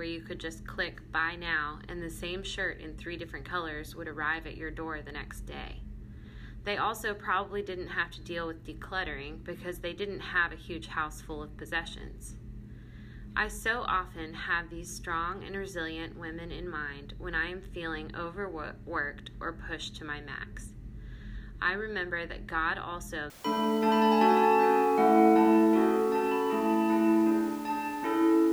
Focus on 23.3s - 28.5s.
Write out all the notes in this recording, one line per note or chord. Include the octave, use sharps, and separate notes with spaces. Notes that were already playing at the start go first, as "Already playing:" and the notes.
A3 D4 A4 B5
A3 D4 A4 A5
B5
A5
G#5
C#4 F#4 A4 A5
G#5
A5
C#4 F#4 A4 G#5
A3 E4 A4 F#5
A3 E4 A4 A5
C#4 F#4 A4
C#4 F#4 A4 A5
B5
A3 E4 G#4 A5
A5
B5
A3 E4 G#4 A5
D4 G#4
D4 G#4 A5
C#4 E4 A4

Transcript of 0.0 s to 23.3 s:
you could just click buy now and the same shirt in three different colors would arrive at your door the next day. They also probably didn't have to deal with decluttering because they didn't have a huge house full of possessions. I so often have these strong and resilient women in mind when I am feeling overworked or pushed to my max. I remember that God also